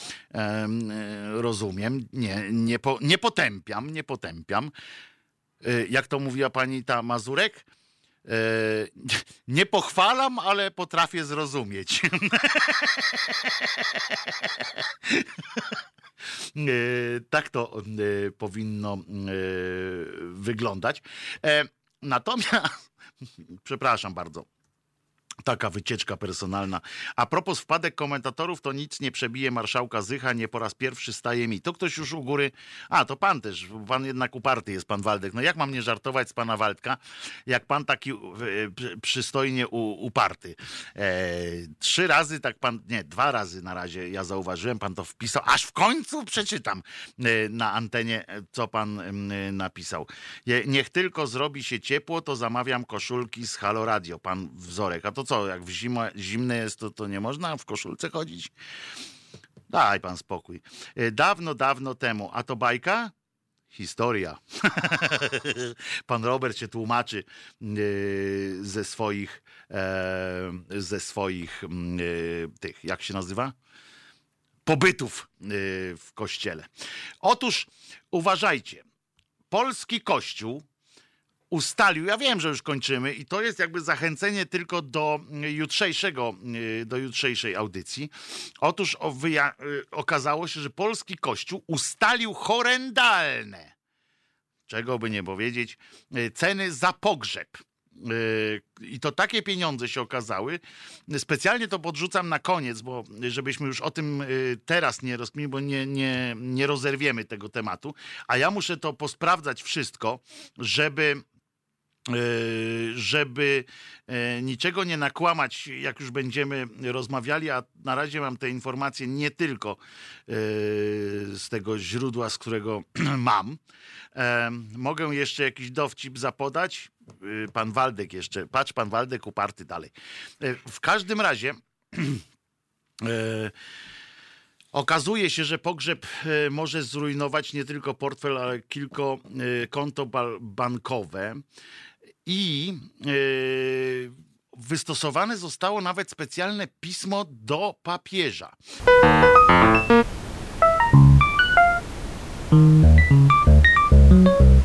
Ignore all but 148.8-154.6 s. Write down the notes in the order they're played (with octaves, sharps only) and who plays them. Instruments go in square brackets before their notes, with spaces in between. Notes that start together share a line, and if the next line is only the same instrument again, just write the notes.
[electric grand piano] B4
D#2
B4
D#6
F2
A2
E7
A#3
[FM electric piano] E5
A#5
C#2
D6
F#6
F5
[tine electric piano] D#3
D#2
B6
C#3
D6
D2
A#6
D6
C#2
F#3
C#5
C2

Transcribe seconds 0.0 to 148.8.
Em, Rozumiem. Nie, nie, po, nie potępiam, nie potępiam. Jak to mówiła pani ta Mazurek? E, Nie pochwalam, ale potrafię zrozumieć. E, tak to e, powinno wyglądać. Natomiast, przepraszam bardzo. Taka wycieczka personalna. A propos wpadek komentatorów, to nic nie przebije marszałka Zycha, nie po raz pierwszy staje mi. To ktoś już u góry. A, to pan też. Pan jednak uparty jest, pan Waldek. No jak mam nie żartować z pana Waldka, jak pan taki e, przy- przystojnie uparty. E, trzy razy, tak pan, nie, dwa razy na razie ja zauważyłem, pan to wpisał, aż w końcu przeczytam e, na antenie, e, co pan napisał. Niech tylko zrobi się ciepło, to zamawiam koszulki z Halo Radio, pan Wzorek. A to co, jak w zima, zimne jest, to, to nie można w koszulce chodzić? Daj pan spokój. E, Dawno, dawno temu. A to bajka? Historia. Pan Robert się tłumaczy e, ze swoich, e, ze swoich mm, e, tych, jak się nazywa? Pobytów w kościele. Otóż uważajcie, polski kościół ustalił, ja wiem, że już kończymy i to jest jakby zachęcenie tylko do jutrzejszego, y, do jutrzejszej audycji. Otóż y, okazało się, że polski kościół ustalił horrendalne, czego by nie powiedzieć, y, ceny za pogrzeb. I to takie pieniądze się okazały. Specjalnie to podrzucam na koniec, bo żebyśmy już o tym teraz nie rozkminili, bo nie, nie, nie rozerwiemy tego tematu. A ja muszę to posprawdzać wszystko, żeby żeby y, niczego nie nakłamać, jak już będziemy rozmawiali, a na razie mam te informacje nie tylko y, z tego źródła, z którego mam. E, Mogę jeszcze jakiś dowcip zapodać? Pan Waldek jeszcze, patrz, pan Waldek uparty dalej. E, W każdym razie e, Okazuje się, że pogrzeb e, może zrujnować nie tylko portfel, ale kilka e, konto ba- bankowe i e, wystosowane zostało nawet specjalne pismo do papieża,